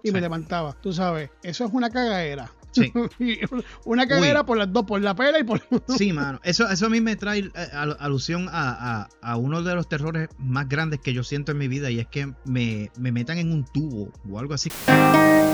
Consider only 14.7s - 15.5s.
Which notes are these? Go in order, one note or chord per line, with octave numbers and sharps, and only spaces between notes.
G#2 D#3 G3 C4
D#4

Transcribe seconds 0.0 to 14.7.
y me levantaba. Tú sabes, eso es una cagadera. Sí. una cagadera por las dos, por la pela y por. sí, mano. Eso, eso a mí me trae eh, alusión a, uno de los terrores más grandes que yo siento en mi vida y es que me, metan en un tubo o algo así